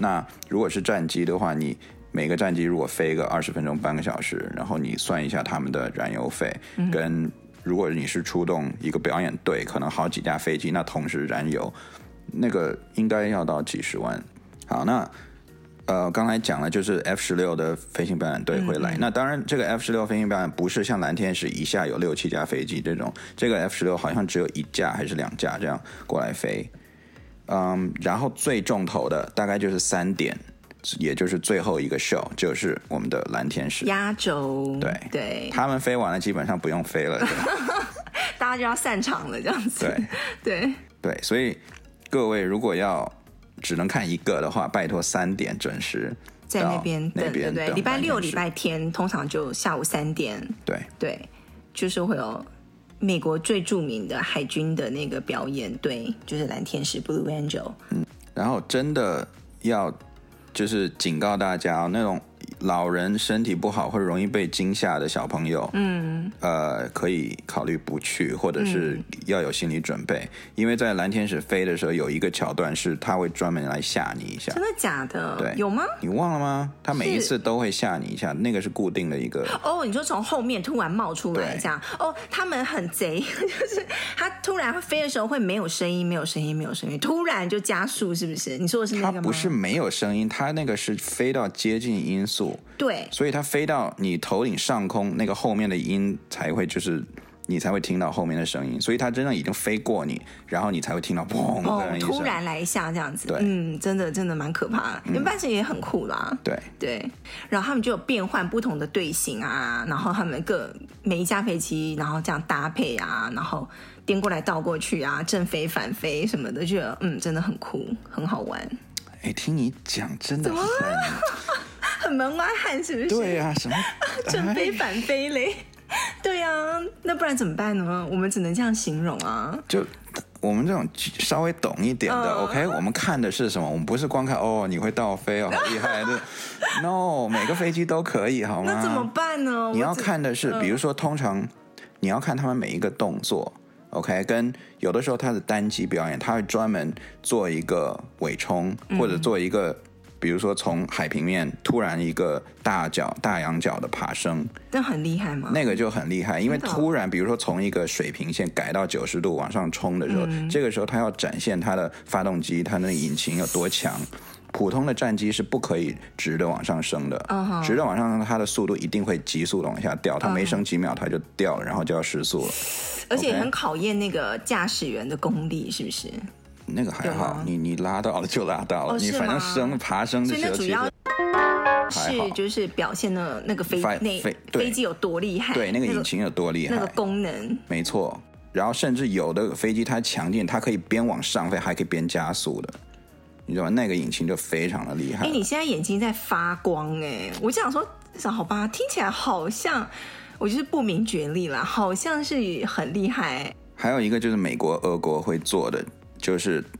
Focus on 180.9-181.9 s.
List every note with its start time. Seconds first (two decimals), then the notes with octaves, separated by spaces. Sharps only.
181.06 C5 D#5
181.19 F4
181.33 G#3 D4 F#4
181.65 C#5 G#5